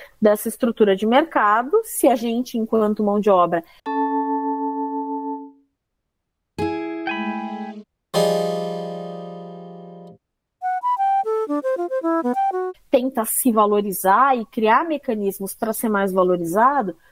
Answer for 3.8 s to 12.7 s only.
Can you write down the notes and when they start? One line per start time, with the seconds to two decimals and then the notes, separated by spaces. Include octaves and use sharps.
3.86 C#4 A4 A5
6.58 E4 G#4
7.07 G#3 A3 G5 G#5 B5
8.14 F3 G3 D#4 G#4
10.62 F#5
10.82 B5
10.98 G5
11.25 A4
11.48 D4
11.63 C5
11.77 F4
11.90 C5
12.02 E4
12.23 B3
12.35 G5
12.52 F#4